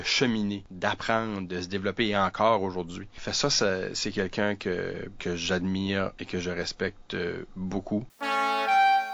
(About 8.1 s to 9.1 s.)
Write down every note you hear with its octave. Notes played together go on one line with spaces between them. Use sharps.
A3 C#4
G5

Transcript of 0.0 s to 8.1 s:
cheminer, d'apprendre, de se développer et encore aujourd'hui. Fait ça, c'est quelqu'un que, que j'admire et que je respecte euh, beaucoup.